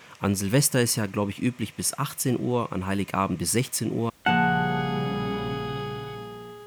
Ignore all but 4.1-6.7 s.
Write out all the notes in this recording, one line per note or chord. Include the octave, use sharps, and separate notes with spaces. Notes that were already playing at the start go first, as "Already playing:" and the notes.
A#1 C#3 F3 G3 A#3 G#4 F#5 A5